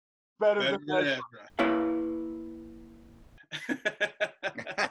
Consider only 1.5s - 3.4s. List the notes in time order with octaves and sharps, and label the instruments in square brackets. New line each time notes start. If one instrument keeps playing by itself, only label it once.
[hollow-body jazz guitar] A#3 E4 B4 C#5 F5